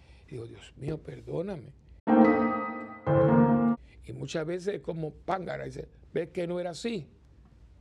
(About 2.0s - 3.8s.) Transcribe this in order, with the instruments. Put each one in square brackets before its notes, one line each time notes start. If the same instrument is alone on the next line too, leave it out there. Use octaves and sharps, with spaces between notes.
[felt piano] A3 A#3 D#4 C5 G5
D#6 B6
A1 D2 C5
A#3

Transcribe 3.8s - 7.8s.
Y muchas veces es como pángara, dice, ves que no era así,